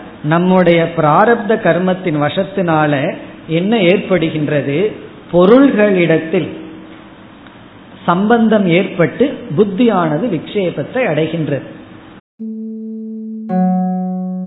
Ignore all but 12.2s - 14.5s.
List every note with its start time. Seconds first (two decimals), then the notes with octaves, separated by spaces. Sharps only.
12.41 A3
13.49 F#3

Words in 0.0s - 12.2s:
நம்முடைய பிராரப்த கர்மத்தின் வசத்தினால என்ன ஏற்படுகின்றது? பொருள்களிடத்தில் சம்பந்தம் ஏற்பட்டு புத்தியானது விக்ஷேபத்தை அடைகின்றது.